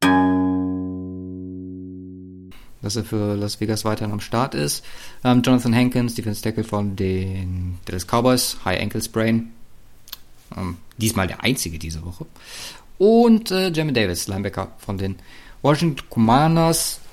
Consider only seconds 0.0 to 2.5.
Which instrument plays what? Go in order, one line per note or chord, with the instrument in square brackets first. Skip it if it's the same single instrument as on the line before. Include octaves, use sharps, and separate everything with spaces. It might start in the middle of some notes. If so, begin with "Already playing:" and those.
[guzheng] F#2 G#5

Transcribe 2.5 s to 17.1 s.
dass er für Las Vegas weiterhin am Start ist. Ähm, Jonathan Hankins, Defense Tackle von den Dallas Cowboys, High Ankle Sprain. Ähm, diesmal der einzige diese Woche. Und äh, Jamie Davis, Linebacker von den Washington Commanders,